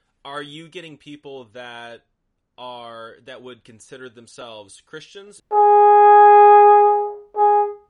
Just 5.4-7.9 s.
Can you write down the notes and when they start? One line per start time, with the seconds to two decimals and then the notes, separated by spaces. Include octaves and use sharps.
5.52 G#4
7.35 G#4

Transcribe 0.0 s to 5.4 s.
are you getting people that are that would consider themselves Christians?